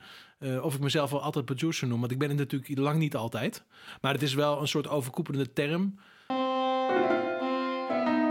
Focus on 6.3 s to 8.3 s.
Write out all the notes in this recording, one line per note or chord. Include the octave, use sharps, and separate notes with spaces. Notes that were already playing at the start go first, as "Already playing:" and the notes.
Already playing: C4
F#4
F4
E4
F4
C4
B3 E4
D#4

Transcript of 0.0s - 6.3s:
of ik mezelf wel altijd producer noem. Want ik ben het natuurlijk lang niet altijd. Maar het is wel een soort overkoepelende term...